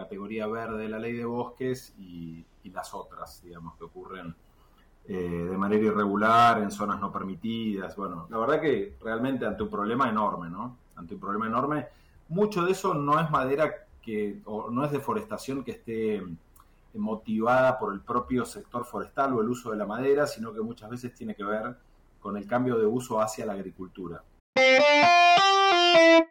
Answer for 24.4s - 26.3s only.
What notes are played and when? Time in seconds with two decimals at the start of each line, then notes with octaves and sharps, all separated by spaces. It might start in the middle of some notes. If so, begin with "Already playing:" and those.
24.57 C4
24.79 D4
25.02 F4
25.37 G4
25.72 F4
25.94 E4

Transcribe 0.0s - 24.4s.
categoría verde de la ley de bosques y, las otras, digamos, que ocurren eh, de manera irregular en zonas no permitidas. Bueno, la verdad que realmente ante un problema enorme, ¿no? Ante un problema enorme. Mucho de eso no es madera que, o no es deforestación que esté motivada por el propio sector forestal o el uso de la madera, sino que muchas veces tiene que ver con el cambio de uso hacia la agricultura,